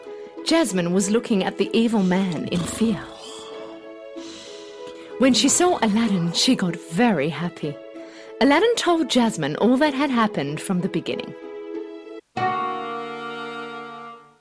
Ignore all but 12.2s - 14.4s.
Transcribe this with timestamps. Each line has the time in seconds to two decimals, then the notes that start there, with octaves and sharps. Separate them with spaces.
12.37 D3 A#3 F#4